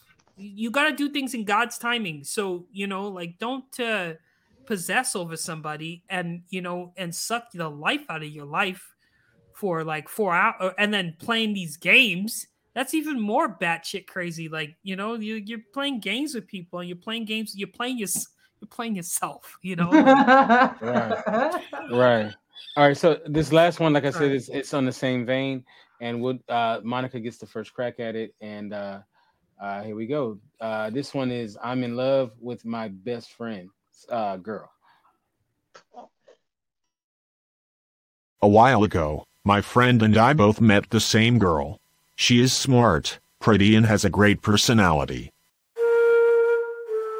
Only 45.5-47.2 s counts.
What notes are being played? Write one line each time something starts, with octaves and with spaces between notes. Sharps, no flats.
A#4
A4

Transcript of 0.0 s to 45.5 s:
You got to do things in God's timing. So you know, like, don't. uh possess over somebody and you know and suck the life out of your life for like four hours and then playing these games that's even more batshit crazy. Like you know you, you're playing games with people and you're playing games you're playing your, you're playing yourself you know? Right. Right. All right so this last one like i said it's, it's on the same vein. And would uh monica gets the first crack at it. And uh uh here we go. Uh this one is i'm in love with my best friend uh girl. A while ago, my friend and I both met the same girl. She is smart, pretty, and has a great personality.